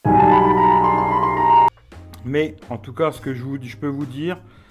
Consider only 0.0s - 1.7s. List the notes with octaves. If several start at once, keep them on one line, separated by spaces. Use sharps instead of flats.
B1 B2 G3 G#5
A5
B5
B5
A#5
B5
C6
C6
B5
C6
A#5
A#5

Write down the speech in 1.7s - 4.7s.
Mais en tout cas, ce que je, peux vous dire,